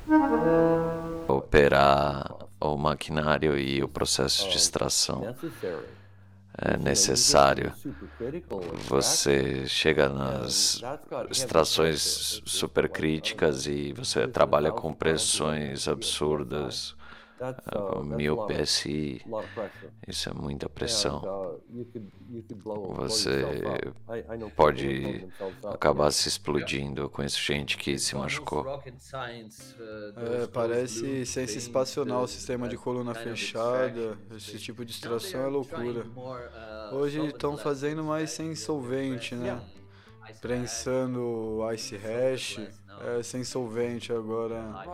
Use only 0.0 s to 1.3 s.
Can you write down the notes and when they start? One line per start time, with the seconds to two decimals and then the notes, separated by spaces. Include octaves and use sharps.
0.09 D#4
0.19 C#4
0.29 A#3
0.38 E3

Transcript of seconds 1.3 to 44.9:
operar o maquinário e o processo de extração é necessário. Você chega nas extrações supercríticas e você trabalha com pressões absurdas. Uh, mil PSI, isso é muita pressão. Você pode acabar se explodindo. com conheço gente que se machucou. É, parece ciência espacional, sistema de coluna fechada. Esse tipo de extração é loucura. Hoje estão fazendo mais sem solvente, né? Prensando ice hash, é sem solvente agora.